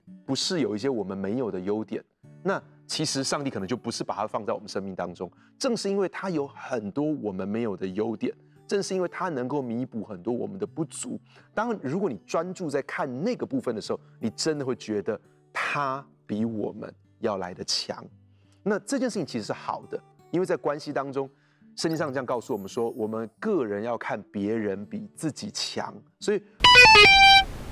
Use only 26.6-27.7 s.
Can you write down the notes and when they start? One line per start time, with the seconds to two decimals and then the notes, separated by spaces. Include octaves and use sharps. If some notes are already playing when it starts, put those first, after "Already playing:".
26.65 B5
26.75 B4
26.85 A5
26.95 G#4
27.05 G5